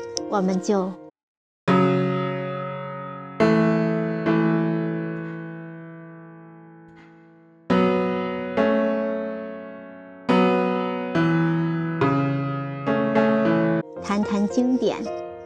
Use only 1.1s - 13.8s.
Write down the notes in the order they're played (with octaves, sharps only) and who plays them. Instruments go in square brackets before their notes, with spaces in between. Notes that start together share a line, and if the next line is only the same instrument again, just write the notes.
[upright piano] C#3 F#3
E3 A3
E3 A3
F#3 B3
A3 C#4
F#3 B3
E3
C#3
A3 C#4
A3 C#4
E3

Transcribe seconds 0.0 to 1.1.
我们就